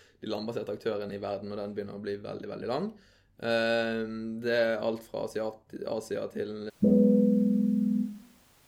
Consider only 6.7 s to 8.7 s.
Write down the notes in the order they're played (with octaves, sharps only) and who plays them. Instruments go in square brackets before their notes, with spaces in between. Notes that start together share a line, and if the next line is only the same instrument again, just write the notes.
[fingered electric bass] F#3 G#3 B3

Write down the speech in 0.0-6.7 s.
de landbaserte aktørene i verden, og den begynner å bli veldig, veldig lang. Ehm, det er alt fra Asia til